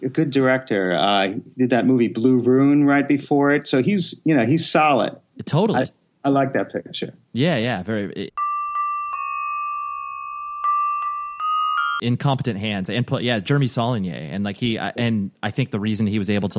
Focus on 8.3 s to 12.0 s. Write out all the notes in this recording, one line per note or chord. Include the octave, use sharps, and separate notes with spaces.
D6
D6
C#6
D6
D6
D#6
F6